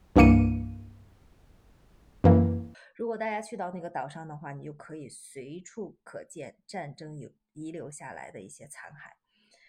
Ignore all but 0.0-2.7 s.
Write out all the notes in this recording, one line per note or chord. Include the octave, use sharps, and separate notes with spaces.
C2 G2 E3 A#3 C#7 D#7
F#2 E3 A#3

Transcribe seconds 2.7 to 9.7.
如果大家去到那个岛上的话，你就可以随处可见战争有遗留下来的一些残骸。